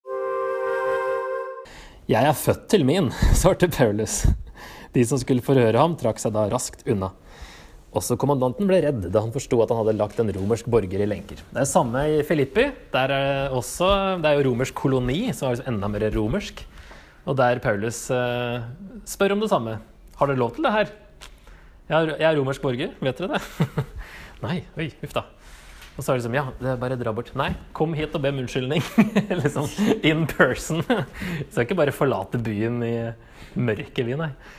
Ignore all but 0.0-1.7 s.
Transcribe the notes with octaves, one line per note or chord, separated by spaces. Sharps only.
G4 A#4 C5 C6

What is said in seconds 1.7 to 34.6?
Jeg er født til min, svarte Paulus. De som skulle forhøre ham, trakk seg da raskt unna. Også kommandanten ble redd da han forsto at han hadde lagt en romersk borger i lenker. Det er samme i Filippi. Der er også, det er jo romersk koloni, som er enda mer romersk. Og der Paulus eh, spør om det samme. Har dere lov til det her? Jeg er, er romersk borger, vet dere det? Nei, oi, huff da. Og så er det liksom Ja, det er bare dra bort. Nei, kom hit og be om unnskyldning. liksom in person. så ikke bare forlate byen i mørket, vi, nei.